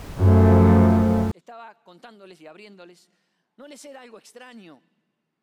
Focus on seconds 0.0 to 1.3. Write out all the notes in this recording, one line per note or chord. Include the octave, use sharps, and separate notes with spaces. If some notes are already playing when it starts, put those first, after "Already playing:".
F#2 F3 A3